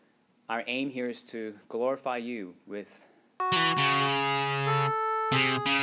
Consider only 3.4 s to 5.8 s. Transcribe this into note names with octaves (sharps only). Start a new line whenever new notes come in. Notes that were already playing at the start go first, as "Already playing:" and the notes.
Already playing: F#4
F#3
E3
C#3
G#4
A4
C3 G#4
C#3